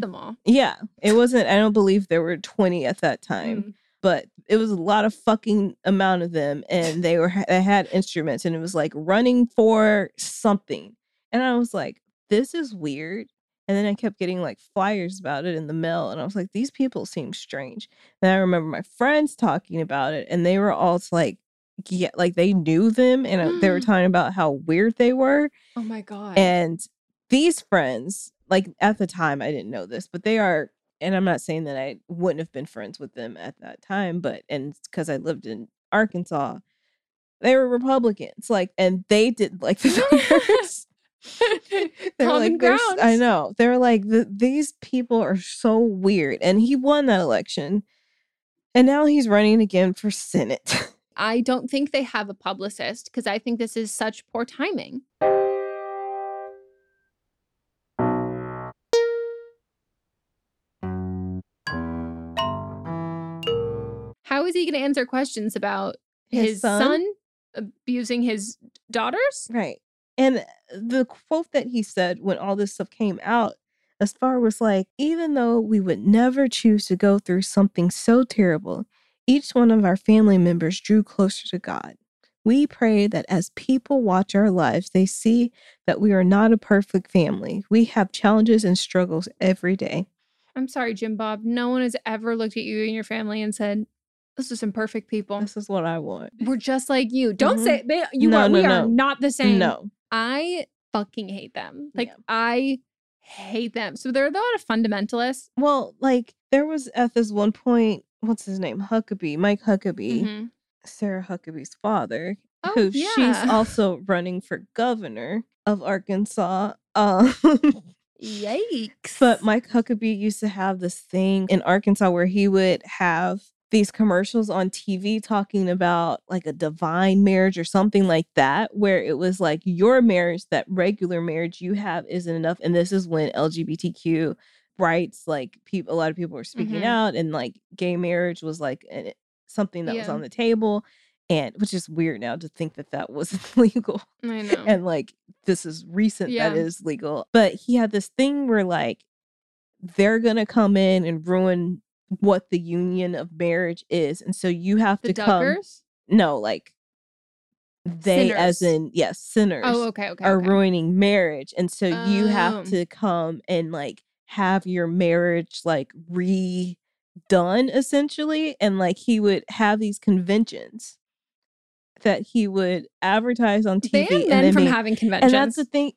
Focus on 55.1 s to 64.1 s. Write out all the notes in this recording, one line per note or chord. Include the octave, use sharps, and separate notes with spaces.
G4 C5 D#5
B1
A#4
F#2
E2 C6 G#6
G1 E5 A#5 C6
E3
C2 A2 A#4 F7